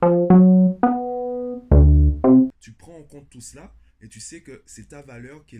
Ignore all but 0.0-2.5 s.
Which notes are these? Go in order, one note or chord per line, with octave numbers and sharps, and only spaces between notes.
F3
F#3
B3
D2
C3